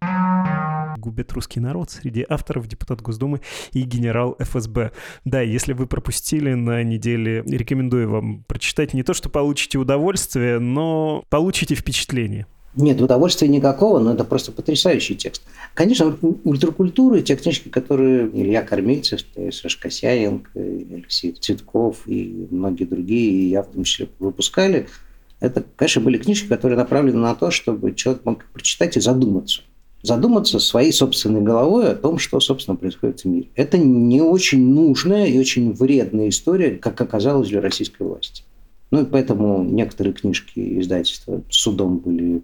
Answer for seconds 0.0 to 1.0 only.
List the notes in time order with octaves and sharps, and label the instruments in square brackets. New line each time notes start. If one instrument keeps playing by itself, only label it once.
[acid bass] F3
F#3
D#3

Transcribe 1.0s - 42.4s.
губят русский народ. Среди авторов депутат Госдумы и генерал ФСБ. Да, если вы пропустили на неделе, рекомендую вам прочитать. Не то, что получите удовольствие, но получите впечатление. Нет, удовольствия никакого, но это просто потрясающий текст. Конечно, ультракультуры, те книжки, которые Илья Кормильцев, Саша Косяенко, Алексей Цветков и многие другие, и я в том числе выпускали, это, конечно, были книжки, которые направлены на то, чтобы человек мог прочитать и задуматься задуматься своей собственной головой о том, что, собственно, происходит в мире. Это не очень нужная и очень вредная история, как оказалось для российской власти. Ну и поэтому некоторые книжки издательства судом были